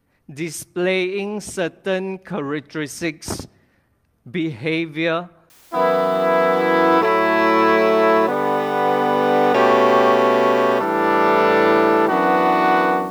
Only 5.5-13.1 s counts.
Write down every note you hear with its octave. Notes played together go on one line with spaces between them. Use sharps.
F#2 E3 B3 E4
A2 F#3 A3 E4
D3 G3 B3
B2 A3 C#4 G4
A2 E3 G3 D4 A4
F#2 E3 B3 D4 F#4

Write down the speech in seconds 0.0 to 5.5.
displaying certain characteristics, behavior